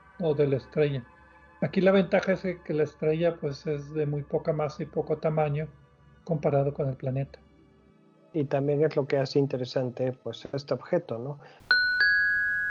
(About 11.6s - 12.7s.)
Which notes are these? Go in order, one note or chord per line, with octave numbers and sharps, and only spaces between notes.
F#6
G#6